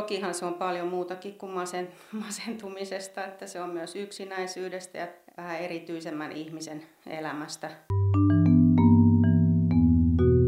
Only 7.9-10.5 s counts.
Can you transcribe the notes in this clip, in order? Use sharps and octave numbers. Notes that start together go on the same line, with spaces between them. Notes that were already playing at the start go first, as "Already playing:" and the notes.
Already playing: G2
D4
E3
B3
G2 A#3
E3
E2 B3
B2 F#4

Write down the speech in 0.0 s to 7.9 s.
tokihan se on paljon muutakin kuin masen, masentumisesta, että se on myös yksinäisyydestä ja vähän erityisemmän ihmisen elämästä,